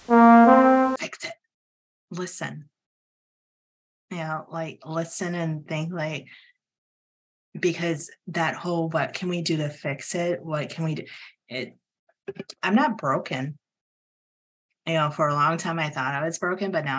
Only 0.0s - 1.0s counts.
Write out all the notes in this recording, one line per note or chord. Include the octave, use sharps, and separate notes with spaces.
A#3
C4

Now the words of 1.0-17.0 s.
fix it? Listen. You know, like listen and think like because that whole what can we do to fix it? What can we do? It I'm not broken. you know, for a long time I thought I was broken, but now